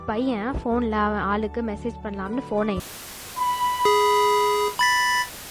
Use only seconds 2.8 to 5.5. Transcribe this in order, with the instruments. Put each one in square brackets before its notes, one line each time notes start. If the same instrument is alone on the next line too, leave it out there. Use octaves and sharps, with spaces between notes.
[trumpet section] B5
[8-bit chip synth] G#4
B5 A6 B6